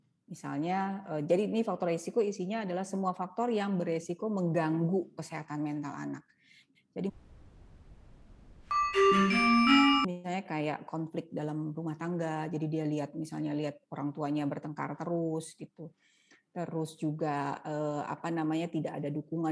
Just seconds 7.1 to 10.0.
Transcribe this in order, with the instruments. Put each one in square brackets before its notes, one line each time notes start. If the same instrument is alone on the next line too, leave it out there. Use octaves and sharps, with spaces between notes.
[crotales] D6
[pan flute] G4 [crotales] F7
[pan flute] G3
[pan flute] A#3 [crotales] D7
[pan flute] C#4 [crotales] E6